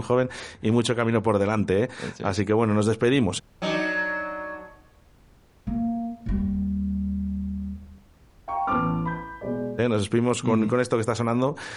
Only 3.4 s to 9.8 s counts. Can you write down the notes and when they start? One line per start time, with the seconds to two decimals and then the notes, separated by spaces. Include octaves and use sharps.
3.62 F#3 D4 D#4
5.67 A#3
6.26 D#2 G3
8.48 F5 G5 A#5 C#6
8.67 A1 B3 A5 C6 D6 F6
9.05 B5 G6
9.41 B2 G#3 D5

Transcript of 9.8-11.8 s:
¿eh? Nos despedimos con, con esto que está sonando